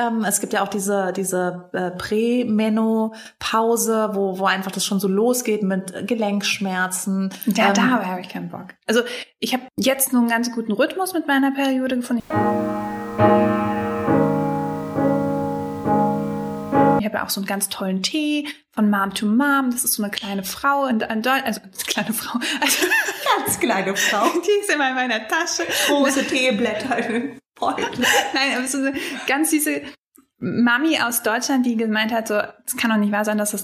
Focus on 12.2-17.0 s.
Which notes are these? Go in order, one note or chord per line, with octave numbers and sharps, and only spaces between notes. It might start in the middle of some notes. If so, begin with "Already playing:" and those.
A#2 G#3 D#4
A#2 G#3 D#4
D#3 G#3 C#4
D#3 G#3 C#4
D#3 G#3 C#4
D#3 G#3 C#4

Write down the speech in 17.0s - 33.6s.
Ich habe ja auch so einen ganz tollen Tee von Mom to Mom. Das ist so eine kleine Frau in, in Deutschland, also kleine Frau, also Ganz kleine Frau. die ist immer in meiner Tasche. Große Teeblätter. Nein, aber so eine ganz süße Mami aus Deutschland, die gemeint hat, so, es kann doch nicht wahr sein, dass es